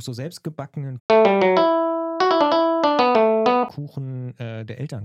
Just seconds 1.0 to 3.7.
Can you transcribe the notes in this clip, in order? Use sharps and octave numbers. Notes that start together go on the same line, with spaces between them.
A3
G3
F#3
E4
F#4
E4
D4
E4
D4
B3
A3
B3